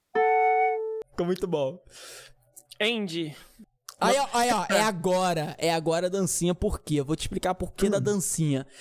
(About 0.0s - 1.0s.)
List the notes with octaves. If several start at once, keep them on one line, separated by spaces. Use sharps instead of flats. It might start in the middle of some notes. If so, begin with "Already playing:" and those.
A4 F#5